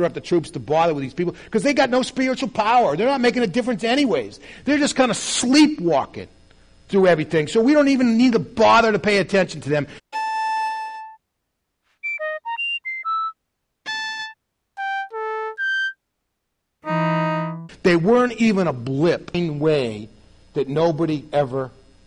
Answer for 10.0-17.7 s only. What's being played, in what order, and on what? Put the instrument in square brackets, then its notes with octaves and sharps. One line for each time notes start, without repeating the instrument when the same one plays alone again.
[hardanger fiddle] A5
[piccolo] D7
D#5
A#5
F7
C7
E6
[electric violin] A5
[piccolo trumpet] G5
A4
G6
[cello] E3 [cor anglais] D#4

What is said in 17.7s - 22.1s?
They weren't even a blip in way that nobody ever